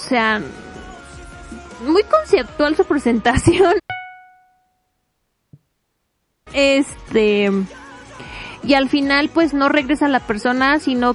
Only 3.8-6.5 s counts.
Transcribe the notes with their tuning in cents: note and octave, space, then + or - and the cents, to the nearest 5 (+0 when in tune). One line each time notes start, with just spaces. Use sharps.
F#5 -5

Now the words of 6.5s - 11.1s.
este, y al final pues no regresa la persona, sino